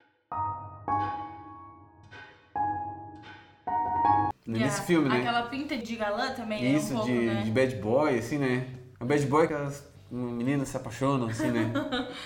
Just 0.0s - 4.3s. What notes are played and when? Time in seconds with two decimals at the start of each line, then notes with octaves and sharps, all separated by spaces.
0.32 A#5 D#6
0.88 G#5 C#6
2.56 G#5
3.67 F#5 A#5
3.86 F#5 A#5
3.96 A#5
4.05 G#5 C#6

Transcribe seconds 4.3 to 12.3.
Yeah. Nesse filme, né? Aquela pinta de galã também, Isso, né? Um de, pouco, né? de bad boy, assim, né? É um bad boy que as meninas se apaixonam, assim, né?